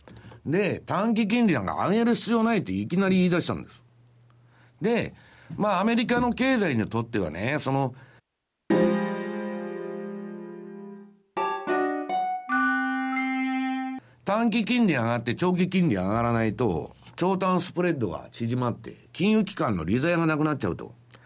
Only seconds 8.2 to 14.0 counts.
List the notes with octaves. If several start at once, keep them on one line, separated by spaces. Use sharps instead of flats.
F3 G3 G#3
G4 C#5 A5
D4 F#4 D#5
F#5
C4 D6 F#6
E6 C7